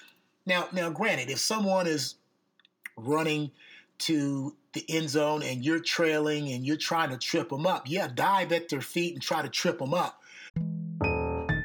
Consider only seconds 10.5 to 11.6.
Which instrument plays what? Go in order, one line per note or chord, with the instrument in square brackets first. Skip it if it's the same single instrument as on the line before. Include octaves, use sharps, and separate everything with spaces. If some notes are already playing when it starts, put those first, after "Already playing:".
[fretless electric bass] E3 G#3
[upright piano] D#1 D#7
[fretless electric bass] F1 A#2 D#3 [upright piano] A6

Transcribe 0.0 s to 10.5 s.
Now, now, granted, if someone is running to the end zone and you're trailing and you're trying to trip them up, yeah, dive at their feet and try to trip them up.